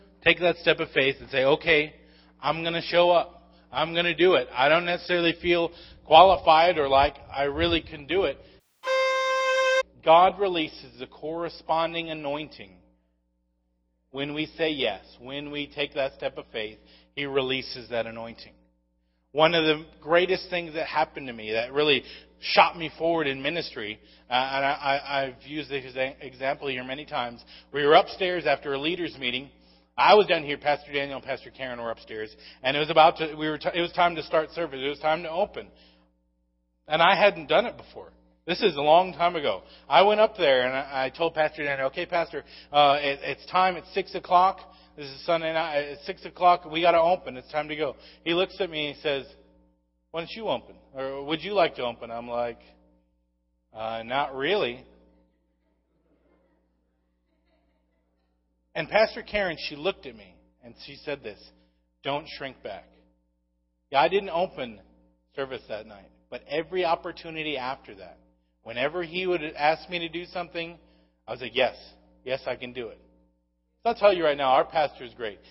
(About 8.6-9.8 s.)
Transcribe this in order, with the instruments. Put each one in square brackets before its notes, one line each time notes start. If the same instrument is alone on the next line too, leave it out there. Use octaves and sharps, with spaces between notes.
[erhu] C5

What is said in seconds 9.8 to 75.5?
God releases the corresponding anointing when we say yes, when we take that step of faith, He releases that anointing. One of the greatest things that happened to me that really shot me forward in ministry, uh, and I, have used this example here many times. We were upstairs after a leaders meeting. I was down here. Pastor Daniel and Pastor Karen were upstairs, and it was about to. We were. T- it was time to start service. It was time to open, and I hadn't done it before. This is a long time ago. I went up there and I, I told Pastor Daniel, "Okay, Pastor, uh, it, it's time. It's six o'clock. This is Sunday night. It's six o'clock. We got to open. It's time to go." He looks at me and he says, why don't you open? Or would you like to open? I'm like, uh, not really. And Pastor Karen, she looked at me and she said this Don't shrink back. Yeah, I didn't open service that night, but every opportunity after that, whenever he would ask me to do something, I was like, Yes, yes, I can do it. So I'll tell you right now, our pastor is great.